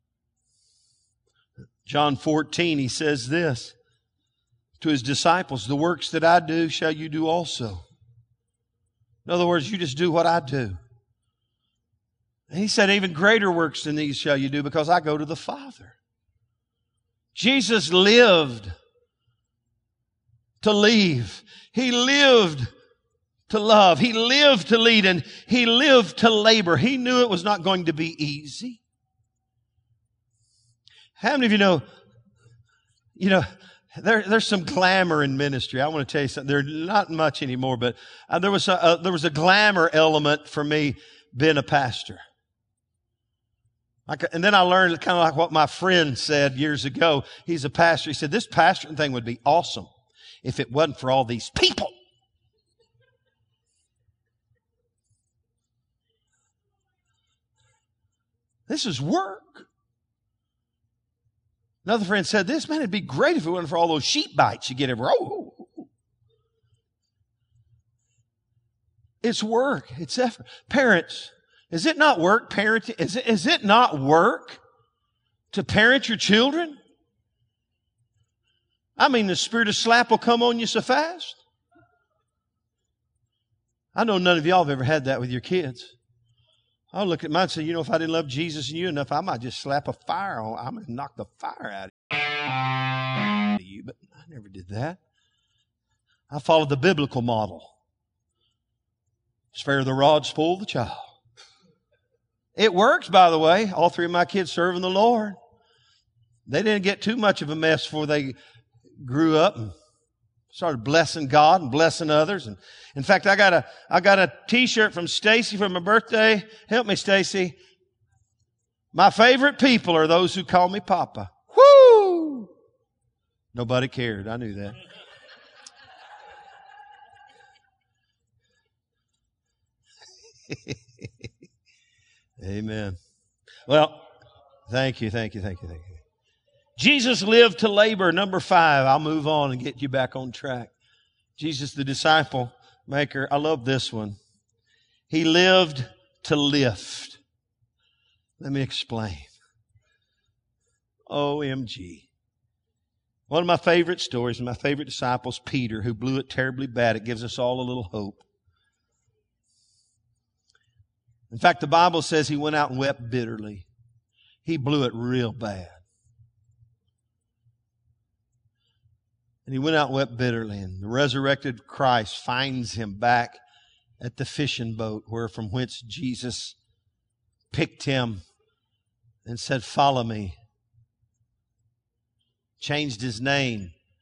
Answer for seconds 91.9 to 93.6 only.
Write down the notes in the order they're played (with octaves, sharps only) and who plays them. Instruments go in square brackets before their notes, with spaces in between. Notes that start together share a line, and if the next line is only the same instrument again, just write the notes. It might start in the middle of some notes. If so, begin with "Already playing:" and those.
[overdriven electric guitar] D3
C3
G#2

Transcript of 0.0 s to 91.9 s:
John 14, he says this to his disciples, the works that I do shall you do also. In other words, you just do what I do. And he said, even greater works than these shall you do because I go to the Father. Jesus lived to leave. He lived to love. He lived to lead and he lived to labor. He knew it was not going to be easy. How many of you know, you know, there, there's some glamour in ministry. I want to tell you something. There's not much anymore, but uh, there was a, uh, there was a glamour element for me being a pastor. Like, and then I learned kind of like what my friend said years ago. He's a pastor. He said, this pastoring thing would be awesome. if it wasn't for all these people. This is work. Another friend said this, man, it'd be great if it wasn't for all those sheep bites you get everywhere. Oh, It's work. It's effort. Parents, is it not work parenting? Is it, is it not work to parent your children? I mean, the spirit of slap will come on you so fast. I know none of y'all have ever had that with your kids. I'll look at mine and say, you know, if I didn't love Jesus and you enough, I might just slap a fire on, I'm going to knock the fire out